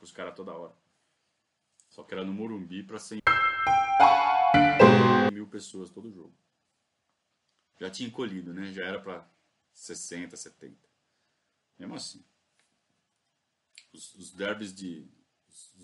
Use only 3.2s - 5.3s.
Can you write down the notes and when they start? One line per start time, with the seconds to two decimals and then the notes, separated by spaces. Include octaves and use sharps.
3.27 E6 G6 C7
3.67 G5
4.00 F5 F#5 G#5 A5 B5 C#6
4.54 D3 F5 F#6 B6 D7 F#7
4.79 G#2 B2 G4 G#4 C5 E7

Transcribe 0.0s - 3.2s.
com os caras toda hora. Só que era no Morumbi para 100